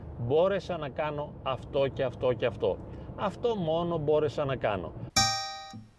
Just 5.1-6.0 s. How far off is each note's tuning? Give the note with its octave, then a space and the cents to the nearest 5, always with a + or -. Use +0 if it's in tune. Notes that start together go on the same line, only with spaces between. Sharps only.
D#5 +0 G5 +0 D6 -10